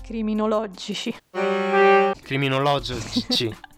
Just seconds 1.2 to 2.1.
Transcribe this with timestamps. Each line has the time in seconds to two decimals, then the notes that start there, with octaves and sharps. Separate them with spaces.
1.35 F#3 G3
1.73 G4